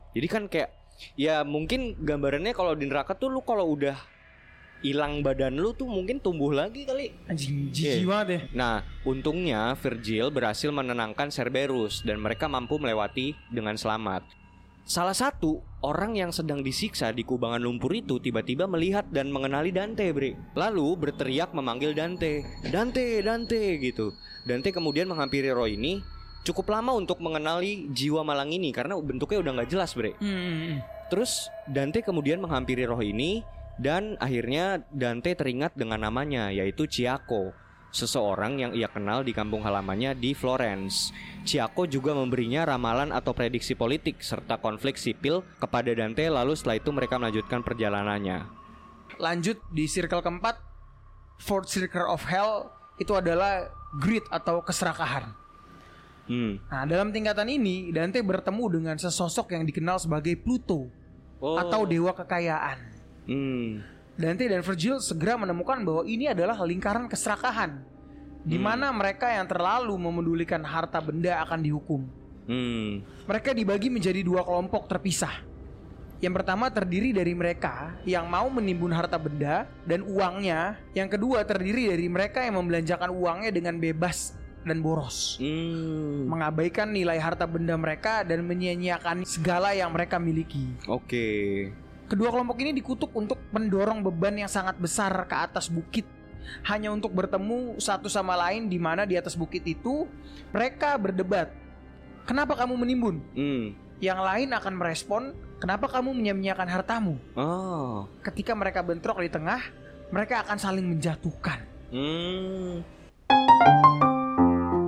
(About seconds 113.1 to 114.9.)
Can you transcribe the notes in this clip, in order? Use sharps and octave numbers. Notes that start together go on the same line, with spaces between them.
C4 G#5
A#5
F5
D3 G5
C6
C4 D6
F2
F3